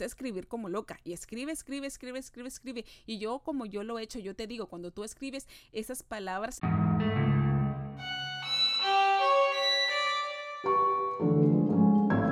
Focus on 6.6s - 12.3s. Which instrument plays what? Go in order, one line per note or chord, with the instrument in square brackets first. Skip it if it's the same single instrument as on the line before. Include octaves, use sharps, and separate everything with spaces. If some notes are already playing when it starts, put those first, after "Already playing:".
[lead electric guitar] E2 G#2
A3
C#2
[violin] F#5
E6
G4
C#5
B6
D5
[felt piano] G4 B4 C#6
D3 E3 A3
F3 G#3
G#2 C#4
G#1 A2 E6 G#6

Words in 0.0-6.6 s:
a escribir como loca y escribe, escribe, escribe, escribe, escribe. Y yo como yo lo he hecho, yo te digo, cuando tú escribes, esas palabras